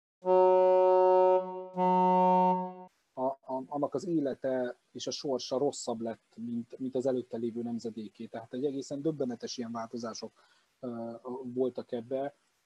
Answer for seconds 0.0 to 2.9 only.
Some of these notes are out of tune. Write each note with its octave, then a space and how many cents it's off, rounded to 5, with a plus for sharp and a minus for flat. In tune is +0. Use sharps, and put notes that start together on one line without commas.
F#3 -5
F#3 -20